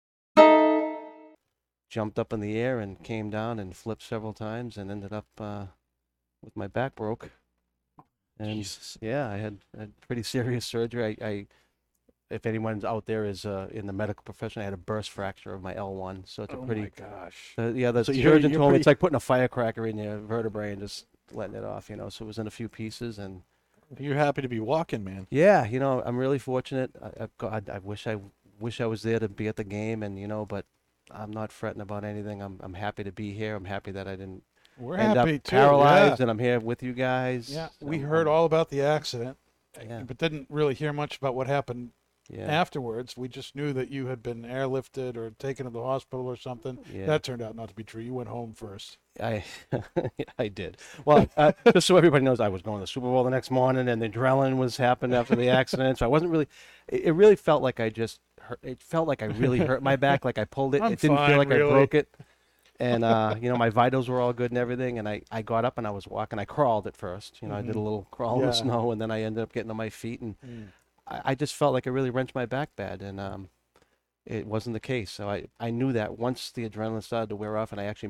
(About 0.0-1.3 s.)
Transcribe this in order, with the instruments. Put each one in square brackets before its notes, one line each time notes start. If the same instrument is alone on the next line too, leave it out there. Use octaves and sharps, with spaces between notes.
[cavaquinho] D#4 A4 E5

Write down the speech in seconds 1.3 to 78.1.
jumped up in the air and came down and flipped several times, and ended up uh, with my back broke. And yeah, I had, had pretty serious surgery. I, I if anyone's out there is uh, in the medical profession, I had a burst fracture of my L1, so it's a oh pretty my gosh. uh, yeah, the So surgeon told me it's like putting a firecracker in your vertebrae and just letting it off, you know. So it was in a few pieces, and You're happy to be walking, man. yeah, you know, I'm really fortunate. I, I, God, I wish I wish I was there to be at the game, and you know, but I'm not fretting about anything. I'm I'm happy to be here. I'm happy that I didn't We're end happy up too. paralyzed, Yeah. and I'm here with you guys. yeah, So we heard all about the accident, Yeah. but didn't really hear much about what happened Yeah, afterwards. We just knew that you had been airlifted or taken to the hospital or something. yeah. That turned out not to be true. You went home first. I I did. Well, uh, just so everybody knows, I was going to the Super Bowl the next morning, and the adrenaline was happened after the accident. So I wasn't really. It, it really felt like I just. Hurt, it felt like I really hurt my back, like I pulled it. I'm it didn't fine, feel like really. I broke it. And uh, you know, my vitals were all good and everything. And I, I got up and I was walking. I crawled at first. You know, I did a Mhm. little crawl in the snow, and then I ended up getting on my feet, and Mm. I, I just felt like I really wrenched my back bad, and um, it wasn't the case. So I, I knew that once the adrenaline started to wear off, and I actually